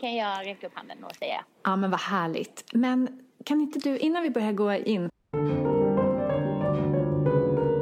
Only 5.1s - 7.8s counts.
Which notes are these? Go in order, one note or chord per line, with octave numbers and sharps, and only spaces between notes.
D3 A4
F2
G3 A#4
G3
F2 C5
G3 D5
D3 C#5
G3
D2 D5
D2
F3 C#5
D2
C#3 B4
D2
A#4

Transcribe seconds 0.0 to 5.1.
kan jag räcka upp handen och säga. Ja, men vad härligt. Men kan inte du, innan vi börjar gå in